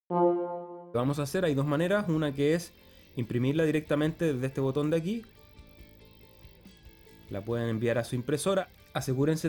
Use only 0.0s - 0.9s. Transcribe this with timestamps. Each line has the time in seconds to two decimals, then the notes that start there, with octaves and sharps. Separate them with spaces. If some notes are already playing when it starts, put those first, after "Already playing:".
0.11 F3